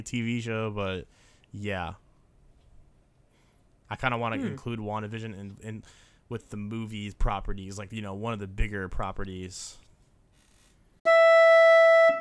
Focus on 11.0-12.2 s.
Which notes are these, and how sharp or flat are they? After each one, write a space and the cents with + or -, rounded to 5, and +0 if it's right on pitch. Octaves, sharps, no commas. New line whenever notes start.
E5 +0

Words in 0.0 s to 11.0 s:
TV show, but yeah, I kind of want to include WandaVision in in with the movies properties, like you know one of the bigger properties.